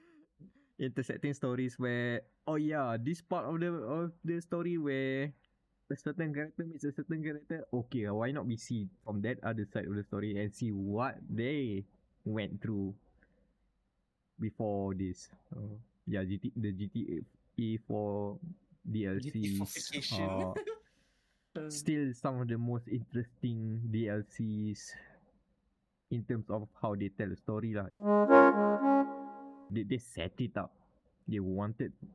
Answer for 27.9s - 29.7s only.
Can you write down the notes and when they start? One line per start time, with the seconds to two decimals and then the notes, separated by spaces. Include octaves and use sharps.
28.02 G#3
28.28 C#4 F4 A#4 C#5
28.54 G#3
28.80 C#4